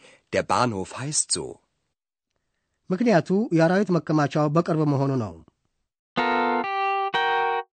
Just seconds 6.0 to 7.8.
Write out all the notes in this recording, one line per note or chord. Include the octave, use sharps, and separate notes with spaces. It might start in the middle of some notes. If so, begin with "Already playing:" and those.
B3 F4 A4 A#4
G4
F#4 A#4 G5